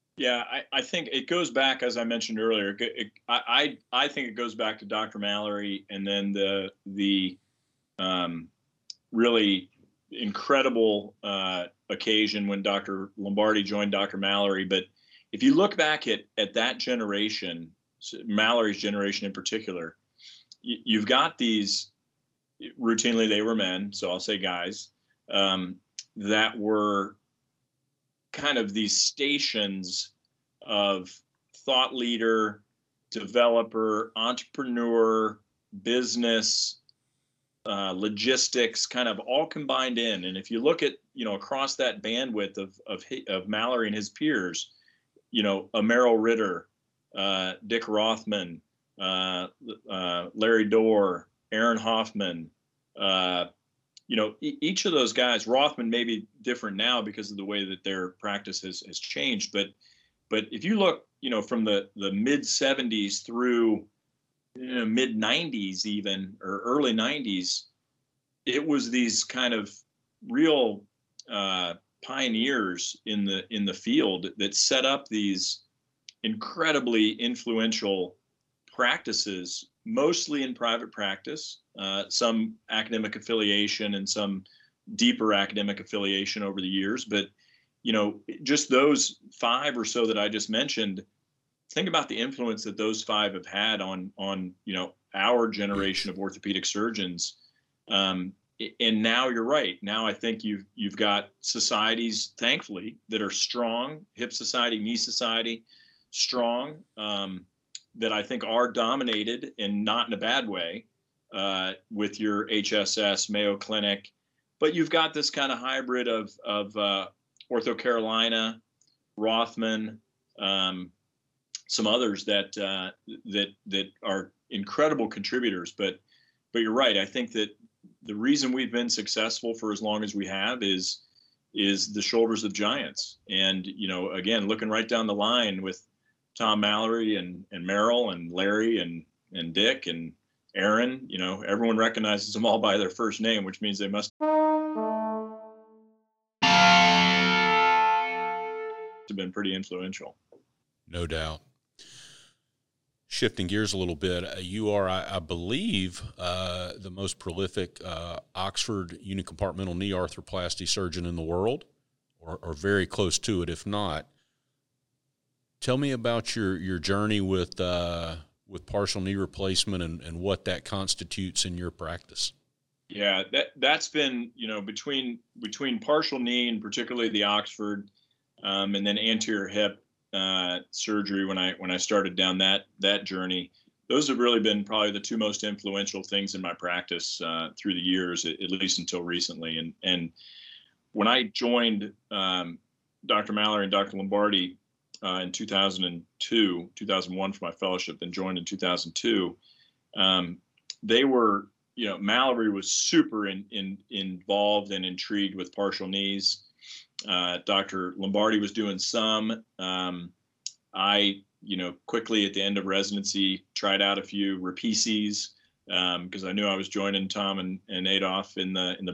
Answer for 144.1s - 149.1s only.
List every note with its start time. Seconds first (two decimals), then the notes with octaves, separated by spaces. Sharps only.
144.21 D#4
144.76 A3
146.43 A4 F5